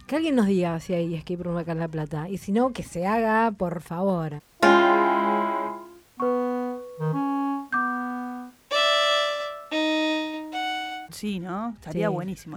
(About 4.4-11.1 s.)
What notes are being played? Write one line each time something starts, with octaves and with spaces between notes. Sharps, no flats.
G#3 C#4 E4 F4 G5
B3 B4 C#6
D#3
C#4
B3 D6 G6
D5 E5
D#4
F#5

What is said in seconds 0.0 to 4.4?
Que alguien nos diga si hay escape room acá en La Plata. Y si no, que se haga, por favor.